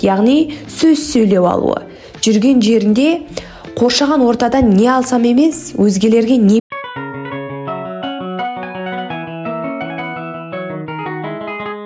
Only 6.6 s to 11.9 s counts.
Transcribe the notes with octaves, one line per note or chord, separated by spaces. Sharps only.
C#5
B4
C#3 A#4
C#3
B4
C#3 C#5
C#3
F#3 E5
F#3
C#4 F#5
F#3
B3 F#5
F#3
G#5
F#3
F#5
B3
F#5
E3 G#5
E3
A#3 E5
C#4
E3 F#5
G#5
B3 F#5
E3 E5
E3
F#3 C#5
D#3
D#3 A#4
G#4
D#3 F#4
G#3 E4
G#3
G#4
G#3
G#4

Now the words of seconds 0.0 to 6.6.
яғни сөз сөйлеу алуы. Жүрген жерінде қоршаған ортадан не алсам емес өзгелерге не